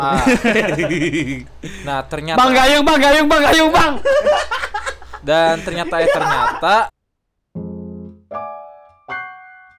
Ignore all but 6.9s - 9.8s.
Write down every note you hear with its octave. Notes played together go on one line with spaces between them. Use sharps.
F2 G#3
D5 E5 F#5 G#5 D6
F#5 C#6 F#6 G6 C7